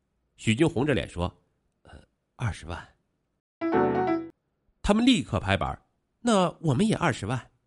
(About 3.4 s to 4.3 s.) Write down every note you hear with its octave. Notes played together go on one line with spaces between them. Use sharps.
E4
E2 C3 F#3 A3 D4 F#4
F#4
E4